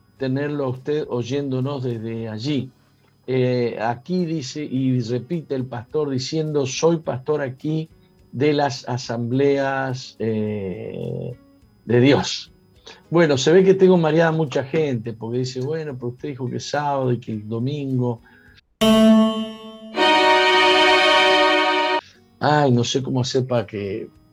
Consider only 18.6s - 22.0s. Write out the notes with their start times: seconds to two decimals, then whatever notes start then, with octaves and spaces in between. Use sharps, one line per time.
18.82 A3
19.96 D#4 F#4 D5 D#5